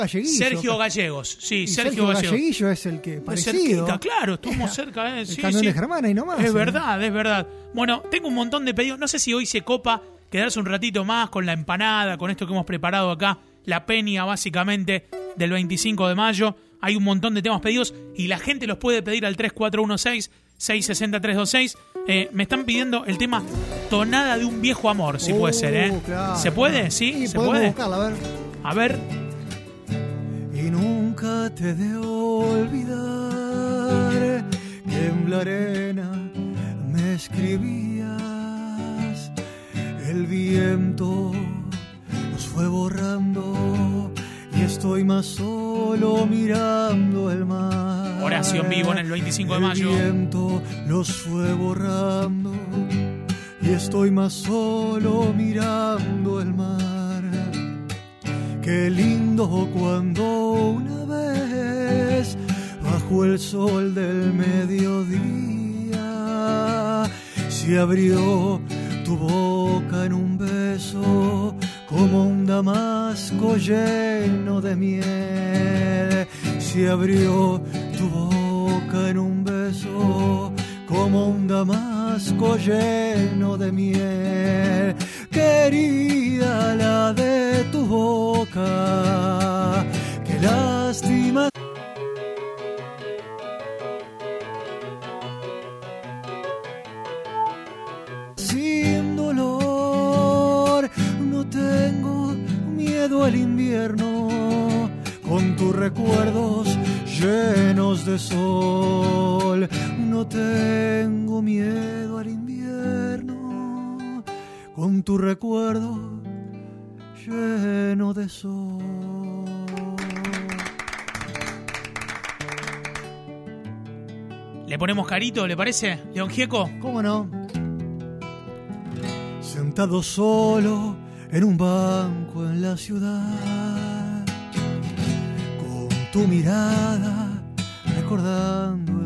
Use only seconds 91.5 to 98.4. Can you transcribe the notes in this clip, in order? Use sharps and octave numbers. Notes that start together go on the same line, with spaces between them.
C#3 F#4
G#3 B3
C#3
G#3 B3
C#3 D#4
G#3 B3
C#3 B3
G#3 B3
A2
G#3 B3
A2 C#4
G#3 B3
A2
G#3 B3
A2 B3
C#4
G#3
B3 F#4
B2 G#4
F#3 B3 A4
B2 B4
F#3 B3
B2
F#3 B3
B2
F#3 B3
A2 C#5
E3 B3 C#5
A2
E3 B3 B4
A2 A4
E3 B3
A2 F#4
E3 B3
B2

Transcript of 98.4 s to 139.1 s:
sin dolor. No tengo miedo al invierno con tus recuerdos llenos de sol. No tengo miedo al invierno con tu recuerdo lleno de sol. ¿Le ponemos carito, le parece? León Gieco. ¿Cómo no? Sentado solo en un banco en la ciudad, tu mirada recordando